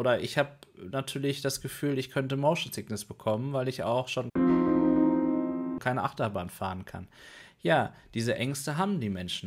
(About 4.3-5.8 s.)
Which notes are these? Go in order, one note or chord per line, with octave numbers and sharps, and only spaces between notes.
F3 C4
D#4
D#4
D#4
D#4